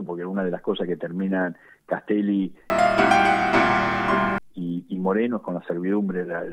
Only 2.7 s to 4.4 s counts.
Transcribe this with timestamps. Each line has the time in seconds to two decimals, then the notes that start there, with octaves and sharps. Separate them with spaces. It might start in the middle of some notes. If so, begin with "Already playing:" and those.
Already playing: C2 A#2 G3 D#5 E5
2.79 F5
2.98 C2 A#2 G3 F#5
3.11 G5
3.25 F#5
3.53 C2 A#2 G3 F#5
4.08 C2 A#2 G3 C6